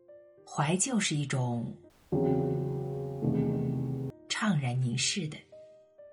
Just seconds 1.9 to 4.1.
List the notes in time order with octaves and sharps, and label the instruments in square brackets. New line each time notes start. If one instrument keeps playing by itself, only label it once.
[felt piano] E2 C#3 F#3 C4
E2 C3 D#3 A3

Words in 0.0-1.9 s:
怀旧是一种